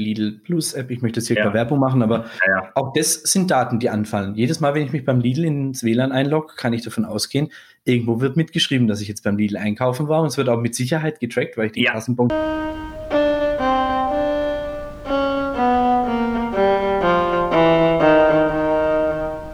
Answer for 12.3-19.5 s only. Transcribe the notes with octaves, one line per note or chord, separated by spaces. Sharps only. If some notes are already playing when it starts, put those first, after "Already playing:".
Already playing: D#4
D4
C4
D4
C#4
B3
A#3
G3
F3
E3
D#3
D#3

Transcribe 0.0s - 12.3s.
Lidl Plus App. Ich möchte jetzt hier ja. keine Werbung machen, aber ja, ja. auch das sind Daten, die anfallen. Jedes Mal, wenn ich mich beim Lidl ins WLAN einlogge, kann ich davon ausgehen, Irgendwo wird mitgeschrieben, dass ich jetzt beim Lidl einkaufen war und es wird auch mit Sicherheit getrackt, weil ich den ja. Kassenbon